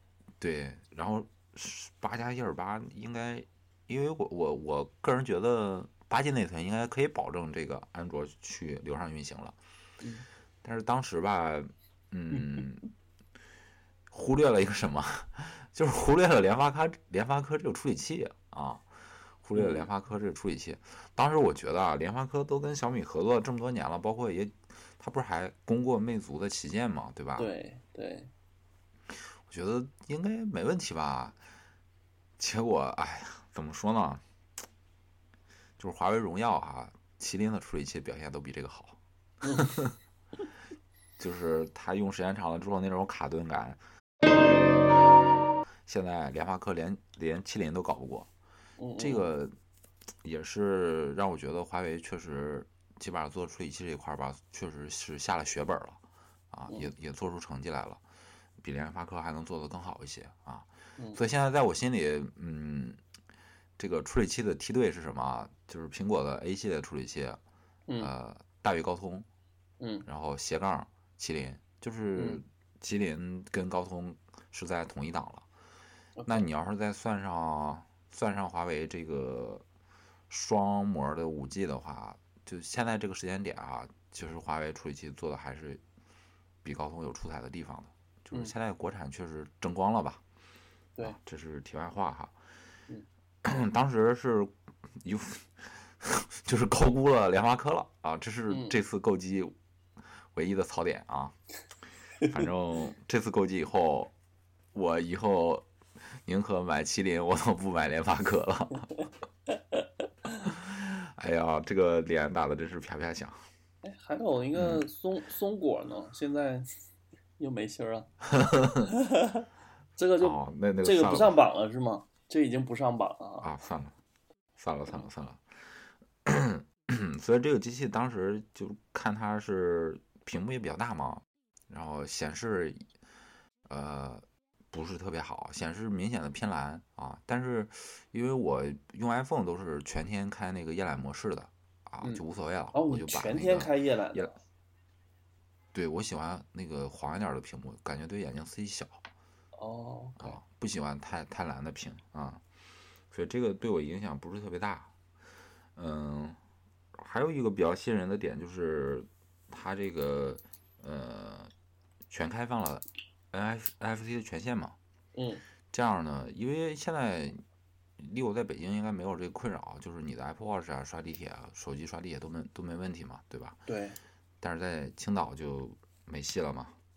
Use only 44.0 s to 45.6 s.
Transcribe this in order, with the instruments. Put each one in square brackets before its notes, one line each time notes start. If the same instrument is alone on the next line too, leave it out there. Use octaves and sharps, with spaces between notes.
[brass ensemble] F#1 D5 [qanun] D#4 C5
[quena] A#5